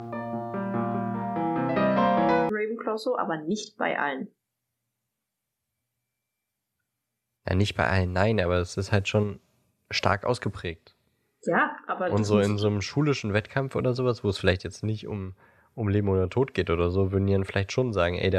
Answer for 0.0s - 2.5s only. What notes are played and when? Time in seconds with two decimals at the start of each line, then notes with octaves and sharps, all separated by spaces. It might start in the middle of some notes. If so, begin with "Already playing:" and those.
Already playing: A#2
0.12 A#3 D5
0.33 A#2
0.54 G3
0.74 A#2
0.94 G3
1.14 A#3
1.36 E3
1.56 C3
1.69 E5
1.76 G3 D#5
1.96 A#3 C5
2.17 E3 C#5
2.29 B4